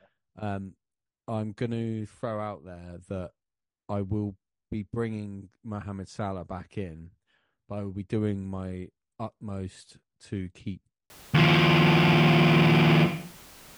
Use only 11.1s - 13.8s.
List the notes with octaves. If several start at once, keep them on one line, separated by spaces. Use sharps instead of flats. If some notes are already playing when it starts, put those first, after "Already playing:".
D#2 F3